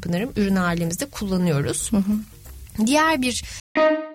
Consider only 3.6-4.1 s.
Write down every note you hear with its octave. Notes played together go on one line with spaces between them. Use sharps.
D#4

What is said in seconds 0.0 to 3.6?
pınarım ürün halimizde kullanıyoruz. Hı hı. Diğer bir